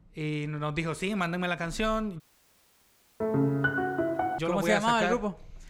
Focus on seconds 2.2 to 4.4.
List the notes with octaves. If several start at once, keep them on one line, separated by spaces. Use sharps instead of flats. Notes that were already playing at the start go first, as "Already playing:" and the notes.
A3
C#3
F#6
F#4
E4
F#5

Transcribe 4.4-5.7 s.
Yo ¿Cómo lo voy se a llamaba el sacar". grupo?